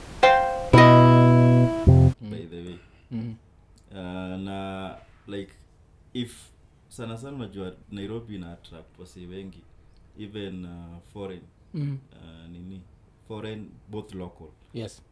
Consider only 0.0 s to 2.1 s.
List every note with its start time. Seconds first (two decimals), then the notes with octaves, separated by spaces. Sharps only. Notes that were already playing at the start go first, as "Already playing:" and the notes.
0.23 C5 F5 G5
0.73 B2 E4 D#5
1.87 F2 C3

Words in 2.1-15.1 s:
by Mm. the way Mm. uh, na like if sana sana unajua nairobi ina attract wasi wengi. Even uh, foreign Mm. uh, nini? Foreign both local yes.